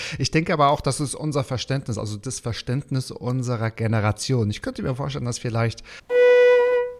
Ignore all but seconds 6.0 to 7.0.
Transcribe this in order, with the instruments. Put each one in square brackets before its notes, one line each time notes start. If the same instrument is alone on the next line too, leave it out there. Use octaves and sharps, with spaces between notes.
[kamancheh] B4